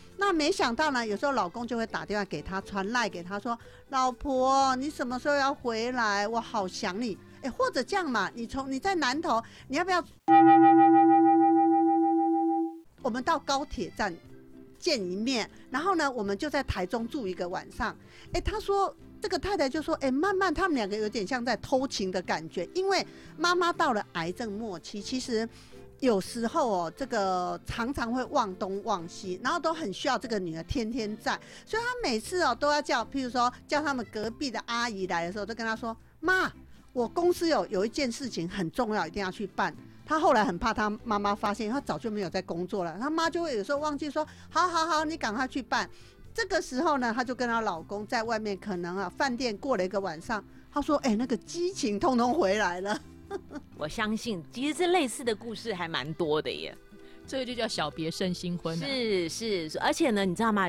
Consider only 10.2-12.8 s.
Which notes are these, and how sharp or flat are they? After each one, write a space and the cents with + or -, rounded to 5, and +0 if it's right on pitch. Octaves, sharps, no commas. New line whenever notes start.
E4 +0 G5 +25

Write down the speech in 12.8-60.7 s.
我们到高铁站？见一面，然后呢，我们就在台中住一个晚上。诶，他说这个太太就说，诶，慢慢他们两个有点像在偷情的感觉，因为妈妈到了癌症末期，其实有时候哦，这个常常会忘东忘西，然后都很需要这个女儿天天在，所以他每次哦都要叫，譬如说叫他们隔壁的阿姨来的时候，都跟他说，妈，我公司有有一件事情很重要，一定要去办。她后来很怕她妈妈发现，她早就没有在工作了。她妈就会有时候忘记说：“好好好，你赶快去办。”这个时候呢，她就跟她老公在外面，可能啊饭店过了一个晚上。她说：“哎、那个激情通通回来了。我相信，其实这类似的故事还蛮多的耶。这个就叫小别胜新婚啊。是是，而且呢，你知道吗？